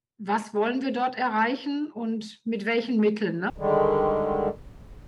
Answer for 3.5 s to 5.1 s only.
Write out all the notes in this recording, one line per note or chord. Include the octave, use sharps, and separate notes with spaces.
D3 D#3 G3 G#3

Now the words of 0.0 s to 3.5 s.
was wollen wir dort erreichen und mit welchen Mitteln, ne?